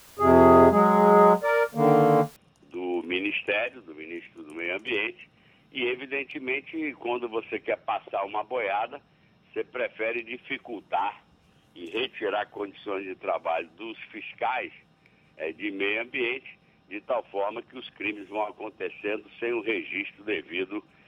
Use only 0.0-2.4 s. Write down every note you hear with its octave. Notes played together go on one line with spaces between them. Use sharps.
F2 C3 G#4
F#3 G#3 G#4
A#4 D5
D3 D#3 A#3